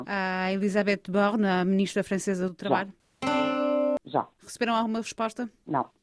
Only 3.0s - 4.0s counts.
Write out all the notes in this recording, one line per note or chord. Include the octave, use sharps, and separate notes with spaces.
C4 D4